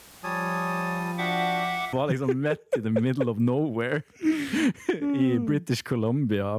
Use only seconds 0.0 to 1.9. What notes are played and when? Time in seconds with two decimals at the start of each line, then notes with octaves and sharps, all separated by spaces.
0.24 F3 G3 C#5 G#5 A5 D#6
1.18 D4 F#4 E5 F#5 G5 D6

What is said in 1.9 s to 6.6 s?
var liksom midt i the middle of nowhere i British Columbia,